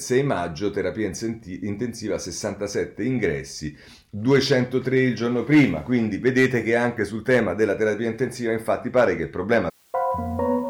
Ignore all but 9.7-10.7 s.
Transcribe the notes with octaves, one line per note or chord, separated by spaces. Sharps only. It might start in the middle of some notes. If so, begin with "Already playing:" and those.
C5 F5 F#5 B5
F2 A#3
B3 B4 C#5 A#5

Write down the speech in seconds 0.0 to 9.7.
6 maggio, terapia intensiva 67 ingressi, 203 il giorno prima, quindi vedete che anche sul tema della terapia intensiva infatti pare che il problema